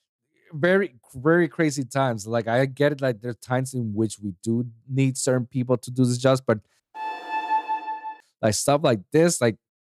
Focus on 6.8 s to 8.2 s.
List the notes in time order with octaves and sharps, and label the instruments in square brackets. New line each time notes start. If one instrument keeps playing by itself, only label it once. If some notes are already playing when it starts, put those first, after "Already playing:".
[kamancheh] A5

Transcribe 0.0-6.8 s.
Very, very crazy times. Like I get it. Like there's times in which we do need certain people to do this jobs, but